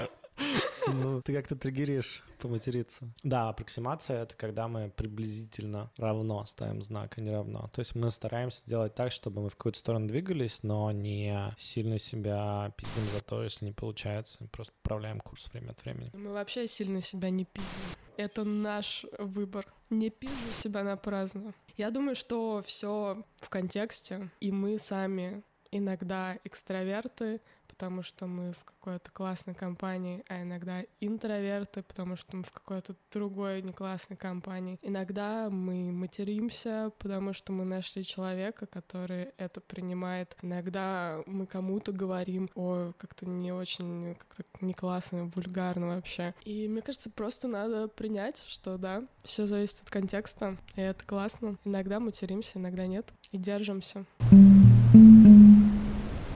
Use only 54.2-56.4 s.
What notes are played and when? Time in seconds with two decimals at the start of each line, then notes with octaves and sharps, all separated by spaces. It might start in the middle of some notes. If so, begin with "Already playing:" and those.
Already playing: A#2
54.32 G3
54.63 A#2
54.94 A3
55.25 G#3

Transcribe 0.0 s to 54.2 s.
Ну, ты как-то триггеришь поматериться. Да, аппроксимация— это когда мы приблизительно равно ставим знак, а не равно. То есть мы стараемся делать так, чтобы мы в какую-то сторону двигались, но не сильно себя пиздим за то, если не получается. Просто управляем курс время от времени. Мы вообще сильно себя не пиздим. Это наш выбор. Не пизжу себя на праздно. Я думаю, что все в контексте, и мы сами иногда экстраверты, потому что мы в какой-то классной компании, а иногда интроверты, потому что мы в какой-то другой неклассной компании. Иногда мы материмся, потому что мы нашли человека, который это принимает. Иногда мы кому-то говорим, о, как-то не очень, как-то не классно, вульгарно вообще. И мне кажется, просто надо принять, что да, все зависит от контекста, и это классно. Иногда материмся, иногда нет, и держимся.